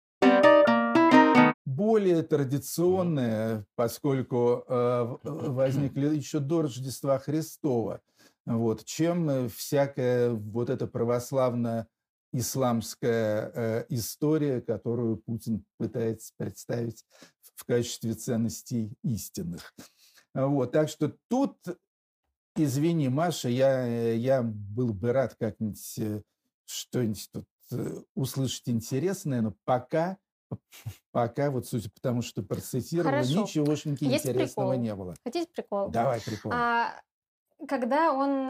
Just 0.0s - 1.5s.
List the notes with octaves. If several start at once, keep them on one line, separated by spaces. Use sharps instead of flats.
G3 B3 C4
D#4 D5
A#3
E4
C4 D#4 A#4
D#3 A3 B3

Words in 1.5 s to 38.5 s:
более традиционные, поскольку э, возникли еще до Рождества Христова, вот, чем э, всякая вот эта православная исламская э, история, которую Путин пытается представить в качестве ценностей истинных. Вот, так что тут, извини, Маша, я, я был бы рад как-нибудь э, что-нибудь тут э, услышать интересное, но пока, пока вот судя по тому, что процитировала, Хорошо. ничегошеньки Есть интересного прикол? не было. Хотите прикол? Давай прикол. А, когда он